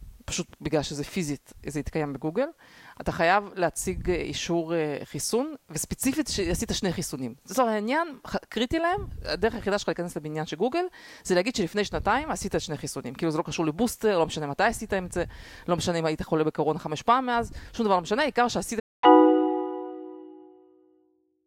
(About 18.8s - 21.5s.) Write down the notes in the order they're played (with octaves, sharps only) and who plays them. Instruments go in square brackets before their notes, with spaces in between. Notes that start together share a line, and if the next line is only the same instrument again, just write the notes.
[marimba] D#4 F#4 B4 F#5 G#5 B5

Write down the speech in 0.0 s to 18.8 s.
פשוט בגלל שזה פיזית, זה יתקיים בגוגל, אתה חייב להציג אה, אישור אה, חיסון, וספציפית שעשית שני חיסונים. לצורך העניין, ח- קריטי להם, הדרך היחידה שלך להיכנס לבניין של גוגל, זה להגיד שלפני שנתיים עשית שני חיסונים. כאילו זה לא קשור לבוסטר, לא משנה מתי עשית את זה, לא משנה אם היית חולה בקורונה חמש פעם מאז, שום דבר לא משנה, העיקר שעשית